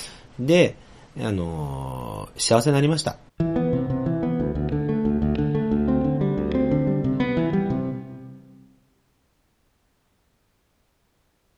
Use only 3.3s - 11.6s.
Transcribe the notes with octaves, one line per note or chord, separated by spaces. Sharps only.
E3
B3
C3
C3
E3
B3
D2
D2
D3
A3
D2
D2
D3
A3
D2
C4
D3
G3
D2
C4
D3
G3
C3
B3
E3
G3
C3